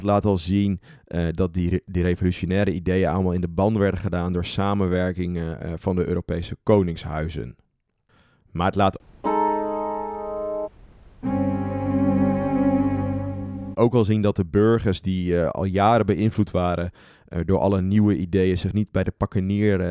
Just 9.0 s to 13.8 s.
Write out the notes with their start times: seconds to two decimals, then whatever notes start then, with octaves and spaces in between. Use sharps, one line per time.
9.24 G#3 D#4 A4
11.24 G1 G3 C4 C#4